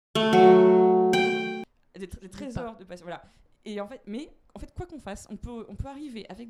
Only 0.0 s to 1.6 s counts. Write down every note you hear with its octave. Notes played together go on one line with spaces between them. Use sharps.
A3
F#3
G5